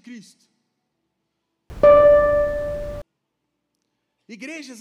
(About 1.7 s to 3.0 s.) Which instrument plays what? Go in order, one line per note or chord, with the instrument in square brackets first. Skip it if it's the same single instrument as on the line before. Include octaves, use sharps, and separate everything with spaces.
[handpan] D5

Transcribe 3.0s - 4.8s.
Igrejas